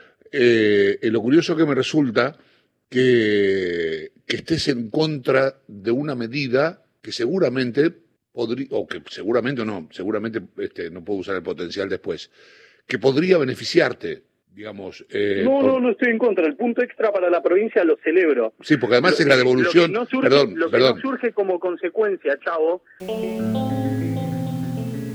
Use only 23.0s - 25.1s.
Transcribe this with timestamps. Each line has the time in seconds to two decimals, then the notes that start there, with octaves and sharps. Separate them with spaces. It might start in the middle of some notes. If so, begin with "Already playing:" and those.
Already playing: F#3
23.08 A3
23.23 F#3
23.39 A2
23.55 C4
23.69 C#3
23.85 C#3
24.01 E3
24.16 C4
24.32 B2
24.47 C4
24.63 B2
24.77 A3
24.94 C#3